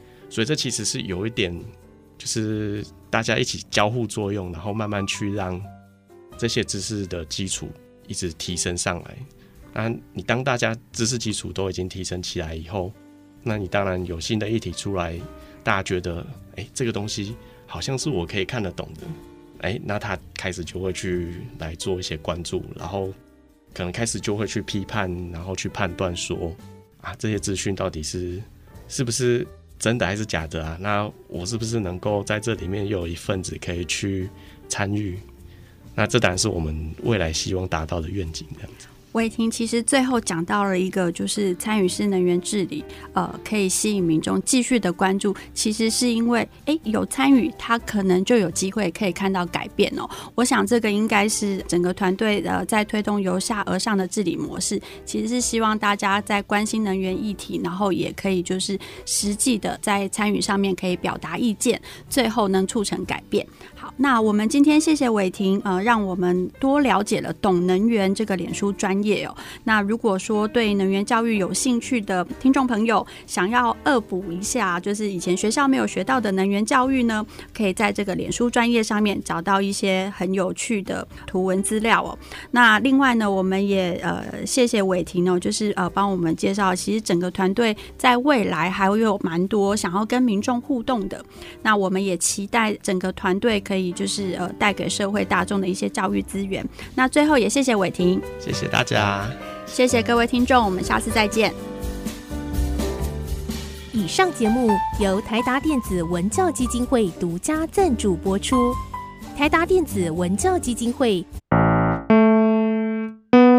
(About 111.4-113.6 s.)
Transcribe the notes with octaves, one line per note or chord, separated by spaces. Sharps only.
A1
A3
B3